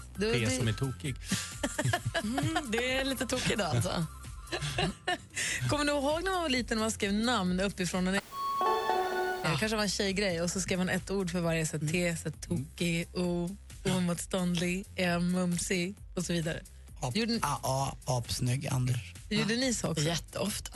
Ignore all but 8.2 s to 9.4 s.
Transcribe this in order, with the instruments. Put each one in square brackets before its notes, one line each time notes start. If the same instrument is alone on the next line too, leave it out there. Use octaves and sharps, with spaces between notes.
[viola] C#6
[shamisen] F#4
[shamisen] A4 [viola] A5
[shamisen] F#4
[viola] F#5
[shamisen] F#4